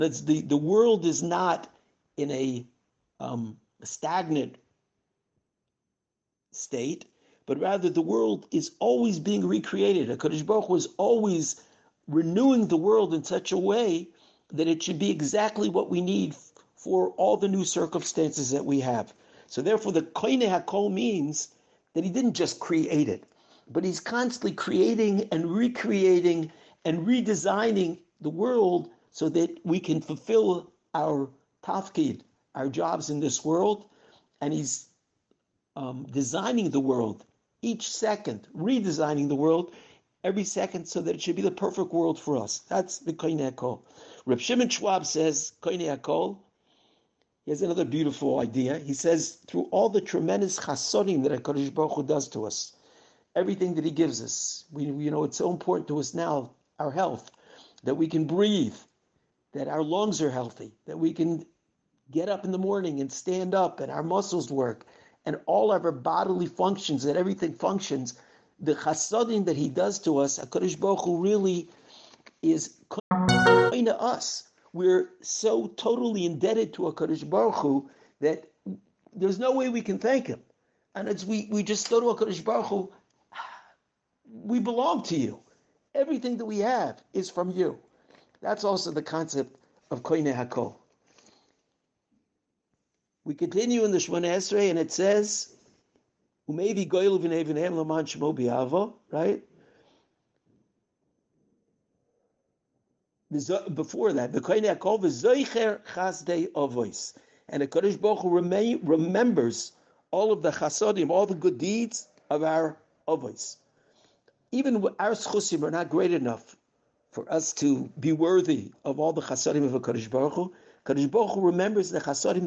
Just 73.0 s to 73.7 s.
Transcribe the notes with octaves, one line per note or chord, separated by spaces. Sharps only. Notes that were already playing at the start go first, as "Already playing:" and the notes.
F#3
B2 F#5
F#3 A#4